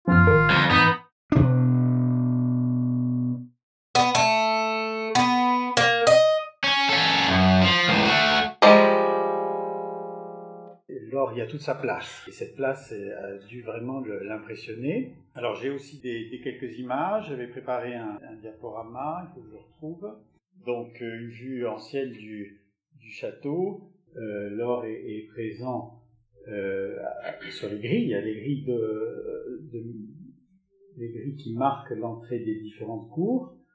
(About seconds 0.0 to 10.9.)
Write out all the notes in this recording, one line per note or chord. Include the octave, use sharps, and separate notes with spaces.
F#2 F3 B3 C#4 F4 F6
A1 D#3 A#4
F2 D3 G3
G#2 E3 B3 D#4
B2 D4
B3
A3
B3
A#3
D#5
C#4
C#4 A4
F#2
F3
C#2 A2
A3 F#4
F3 G3 G#3 G4 A#5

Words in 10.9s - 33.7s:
l'or y a toute sa place. Et cette place a dû vraiment l'impressionner. Alors j'ai aussi des, des, quelques images, j'avais préparé un, un, diaporama, il faut que je retrouve. Donc une vue ancienne du, du château, l'or est, est, présent sur les grilles, il y a les grilles de, de les grilles qui marquent l'entrée des différentes cours.